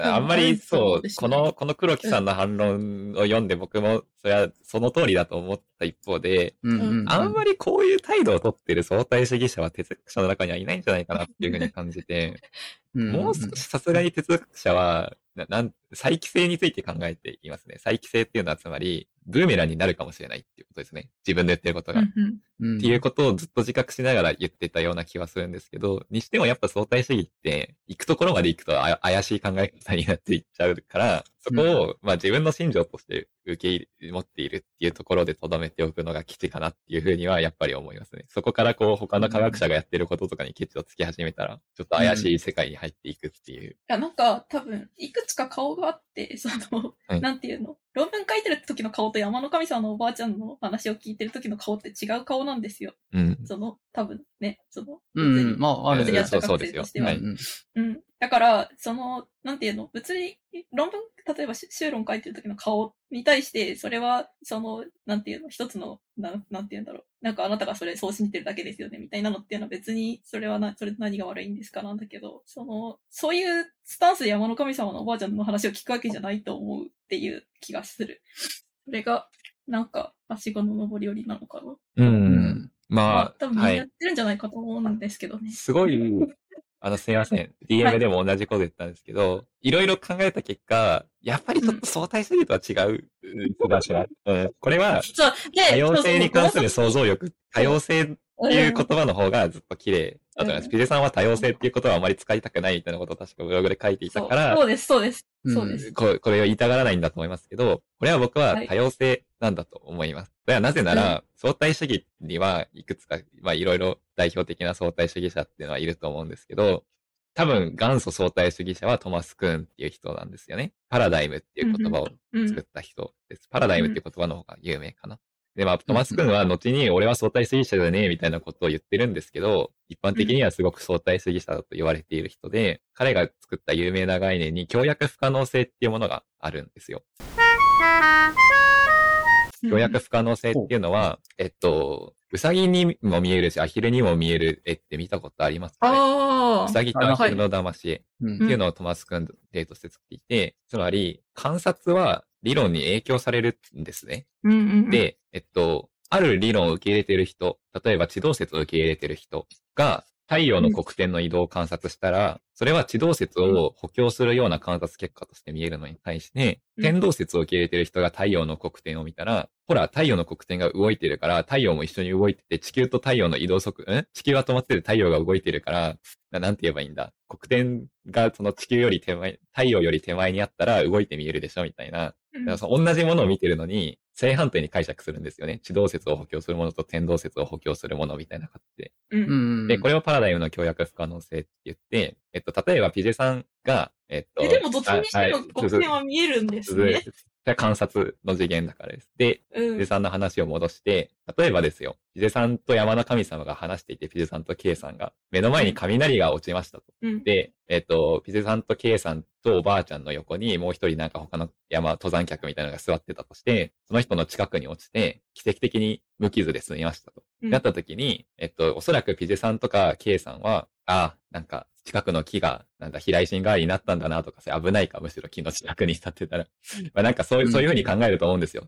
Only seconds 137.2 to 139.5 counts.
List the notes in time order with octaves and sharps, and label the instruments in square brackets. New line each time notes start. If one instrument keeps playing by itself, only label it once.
[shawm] A#4
C#6
E4
D#4
C6
C#5
D#5
A#5